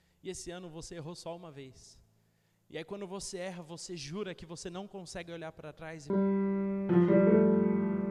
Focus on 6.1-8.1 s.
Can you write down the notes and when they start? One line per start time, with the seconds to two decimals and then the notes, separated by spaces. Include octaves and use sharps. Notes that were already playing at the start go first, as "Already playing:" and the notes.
Already playing: G3
6.89 F3
7.08 G3
7.27 A3